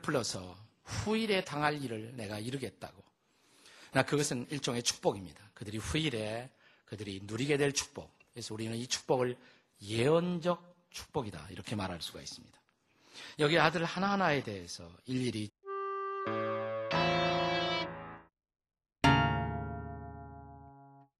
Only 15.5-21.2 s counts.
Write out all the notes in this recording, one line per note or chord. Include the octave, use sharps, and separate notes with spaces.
G4
A2 C#5
A1 E2 F3 E4 E5 B5
D#2 A2 C#3 F5 A#5